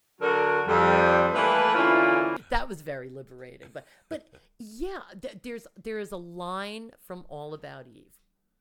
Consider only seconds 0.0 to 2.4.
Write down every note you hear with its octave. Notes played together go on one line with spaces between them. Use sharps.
D3 F#3 F#4 A4 A#4
F2 G3
E3 A3 A#3 B4
D3 E3 A#3 C#4 E4 F4